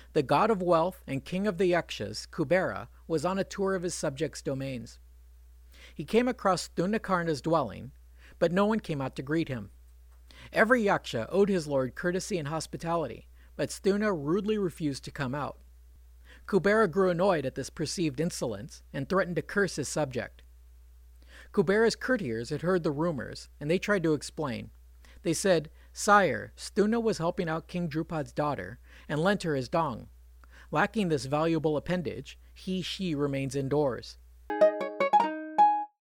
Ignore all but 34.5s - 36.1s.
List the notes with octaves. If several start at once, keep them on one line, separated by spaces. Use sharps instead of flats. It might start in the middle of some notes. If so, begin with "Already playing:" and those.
Already playing: D#4 G#4
D#5
C#5
C#5
G#5
A#4 A#5
D#4
G#5